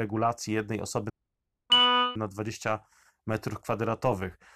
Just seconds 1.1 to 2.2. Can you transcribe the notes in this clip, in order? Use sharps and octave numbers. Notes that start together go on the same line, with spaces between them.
B3 F#7